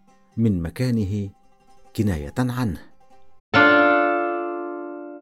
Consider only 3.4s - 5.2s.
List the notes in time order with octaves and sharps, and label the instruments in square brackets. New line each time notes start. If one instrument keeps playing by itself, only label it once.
[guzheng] D4 F4 A4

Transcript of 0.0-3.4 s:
من مكانه كناية عنه